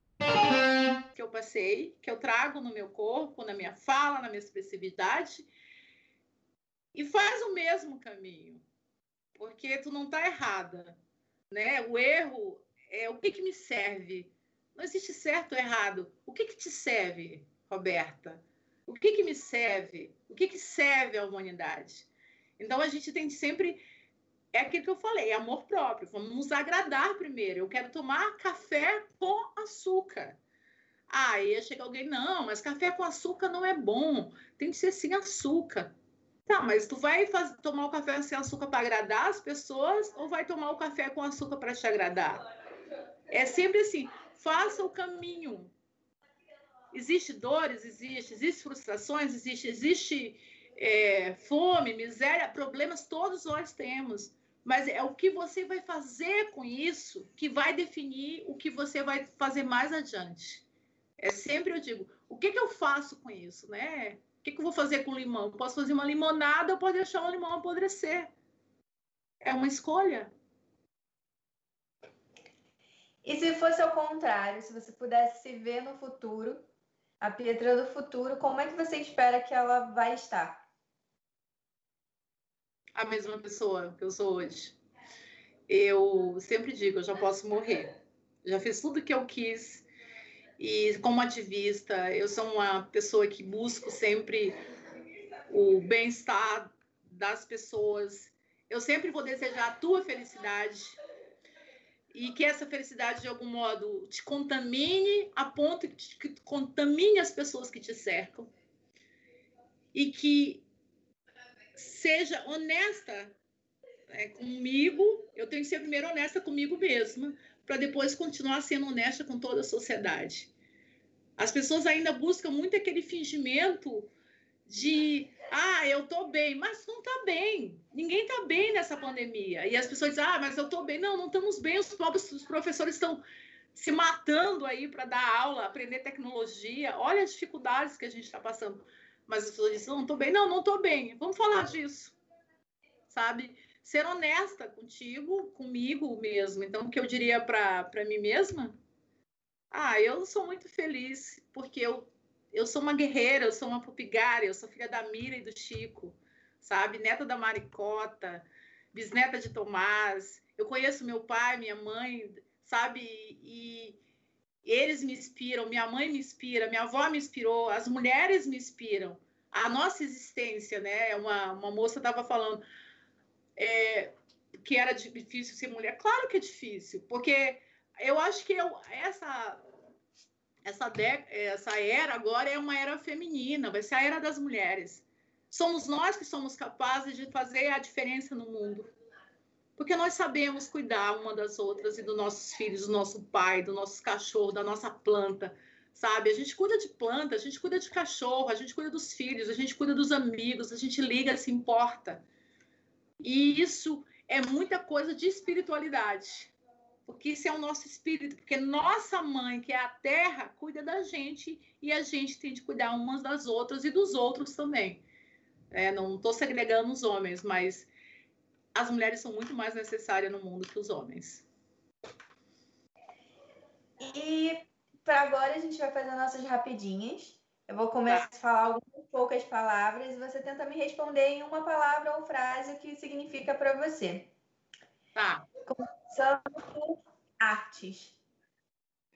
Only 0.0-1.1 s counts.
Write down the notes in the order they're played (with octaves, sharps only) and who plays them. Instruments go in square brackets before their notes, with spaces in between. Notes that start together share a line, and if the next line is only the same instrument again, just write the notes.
[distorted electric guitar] D4
A#4
G#4
D4
C4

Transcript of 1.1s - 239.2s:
que eu passei, que eu trago no meu corpo, na minha fala, na minha expressividade, e faz o mesmo caminho, porque tu não está errada, né? O erro é o que, que me serve. Não existe certo ou errado. O que, que te serve, Roberta? O que, que me serve? O que, que serve à humanidade? Então a gente tem sempre. É aquilo que eu falei, amor próprio. Vamos nos agradar primeiro. Eu quero tomar café com açúcar. Ia chegar alguém, não, mas café com açúcar não é bom. Tem que ser sem açúcar. Tá, mas tu vai fazer, tomar o café sem açúcar para agradar as pessoas ou vai tomar o café com açúcar para te agradar? É sempre assim, faça o caminho. Existe dores, existe, existe frustrações, existe, existe é, fome, miséria, problemas todos nós temos. Mas é o que você vai fazer com isso que vai definir o que você vai fazer mais adiante. É sempre eu digo, o que, que eu faço com isso, né? O que, que eu vou fazer com o limão? Posso fazer uma limonada ou posso deixar o limão apodrecer. É uma escolha. E se fosse ao contrário, se você pudesse se ver no futuro a Pietra do futuro, como é que você espera que ela vai estar? A mesma pessoa que eu sou hoje. Eu sempre digo, eu já posso morrer. Já fiz tudo que eu quis. E como ativista, eu sou uma pessoa que busco sempre o bem-estar das pessoas. Eu sempre vou desejar a tua felicidade e que essa felicidade de algum modo te contamine a ponto que contamine as pessoas que te cercam e que seja honesta né, comigo. Eu tenho que ser primeiro honesta comigo mesma para depois continuar sendo honesta com toda a sociedade. As pessoas ainda buscam muito aquele fingimento de ah, eu tô bem, mas não tá bem. Ninguém tá bem nessa pandemia. E as pessoas dizem, ah, mas eu tô bem. Não, não estamos bem. Os próprios os professores estão se matando aí para dar aula, aprender tecnologia. Olha as dificuldades que a gente está passando. Mas as pessoas dizem, não, estou bem. Não, não estou bem. Vamos falar disso. Sabe? Ser honesta contigo, comigo mesmo. Então, o que eu diria para mim mesma? Ah, eu sou muito feliz, porque eu, eu sou uma guerreira, eu sou uma pupigária, eu sou filha da Mira e do Chico, sabe? Neta da Maricota, bisneta de Tomás. Eu conheço meu pai, minha mãe, sabe? E, eles me inspiram, minha mãe me inspira, minha avó me inspirou, as mulheres me inspiram. A nossa existência, né? Uma, uma moça estava falando é, que era difícil ser mulher. Claro que é difícil, porque eu acho que eu, essa, essa, de, essa era agora é uma era feminina, vai ser a era das mulheres. Somos nós que somos capazes de fazer a diferença no mundo porque nós sabemos cuidar uma das outras e dos nossos filhos, do nosso pai, do nosso cachorro, da nossa planta, sabe? A gente cuida de planta, a gente cuida de cachorro, a gente cuida dos filhos, a gente cuida dos amigos, a gente liga, se importa. E isso é muita coisa de espiritualidade, porque isso é o nosso espírito, porque nossa mãe, que é a terra, cuida da gente e a gente tem de cuidar umas das outras e dos outros também. É, não estou segregando os homens, mas as mulheres são muito mais necessárias no mundo que os homens. E para agora a gente vai fazer nossas rapidinhas. Eu vou começar tá. a falar algumas poucas palavras e você tenta me responder em uma palavra ou frase o que significa para você. Tá. Começando por artes.